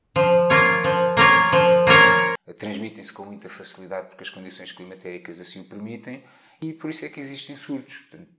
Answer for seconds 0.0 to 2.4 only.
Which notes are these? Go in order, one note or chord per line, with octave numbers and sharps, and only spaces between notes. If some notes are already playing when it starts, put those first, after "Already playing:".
F3
A#3 F4 A#4 C#5
F3
A#3 F4 A#4 C#5
F3
A#3 F4 A#4 C#5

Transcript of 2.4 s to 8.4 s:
transmitem-se com muita facilidade porque as condições climatéricas assim o permitem, e por isso é que existem surtos.